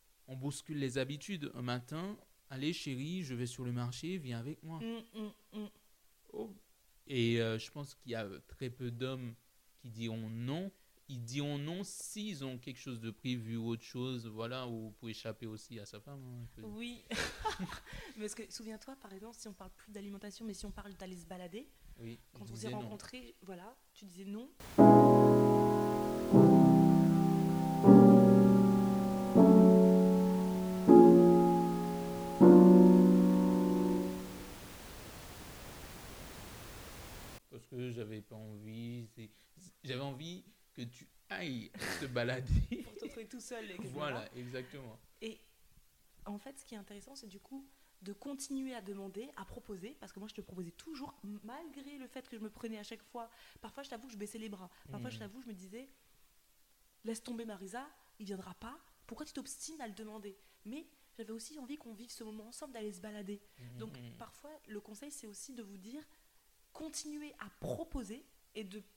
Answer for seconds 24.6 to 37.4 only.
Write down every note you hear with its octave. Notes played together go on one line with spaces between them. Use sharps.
B2 G#3 C#4 E4
C3 E3 G3
B2 G3 A#3 C#4
F#3 A3 C#4
F3 A#3 C#4 F4 G#4
F#3 B3 D4 F4